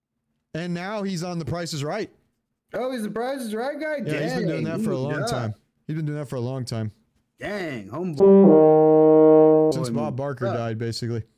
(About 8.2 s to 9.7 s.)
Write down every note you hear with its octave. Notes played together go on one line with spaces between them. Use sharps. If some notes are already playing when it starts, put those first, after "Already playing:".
Already playing: G3
D#3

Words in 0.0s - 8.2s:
And now he's on The Price Is Right. Oh, he's the Price is Right guy. Yeah, he's been doing that for a long Duh. time. He's been doing that for a long time. Dang, homeboy.